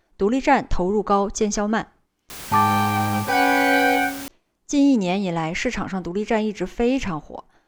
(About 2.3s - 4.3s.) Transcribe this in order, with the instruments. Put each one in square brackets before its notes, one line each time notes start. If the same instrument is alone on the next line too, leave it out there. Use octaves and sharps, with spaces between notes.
[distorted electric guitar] G#2 [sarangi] G5 [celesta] A5 D6 A6
[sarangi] C#4 [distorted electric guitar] B4 [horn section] F#5 G5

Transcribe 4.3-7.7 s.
近一年以来，市场上独立站一直非常火。